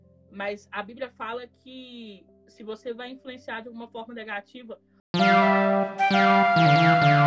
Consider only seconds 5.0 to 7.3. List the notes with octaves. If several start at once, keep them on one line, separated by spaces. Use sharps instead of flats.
F3
G3 F5
E5
G5
G3 F5 G5
E3
D3
E3
D3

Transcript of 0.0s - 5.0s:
Mas a Bíblia fala que se você vai influenciar de alguma forma negativa